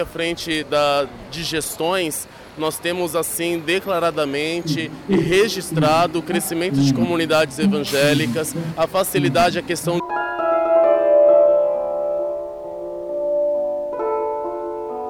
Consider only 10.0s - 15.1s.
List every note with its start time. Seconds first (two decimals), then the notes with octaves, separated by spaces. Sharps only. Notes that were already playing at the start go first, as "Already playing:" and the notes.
Already playing: F4 B5
10.09 G#5
10.16 F5
10.39 E4 E5
10.52 F5
10.65 E5
10.76 C5
10.83 G#3 D5
11.28 F3 E5
11.73 B3
12.19 F3
12.64 F3
13.09 D4
13.54 B3
13.93 B4
13.99 F4 A4
14.44 F4
14.89 B3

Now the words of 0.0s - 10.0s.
à frente da, de gestões, nós temos assim declaradamente e registrado o crescimento de comunidades evangélicas, a facilidade à questão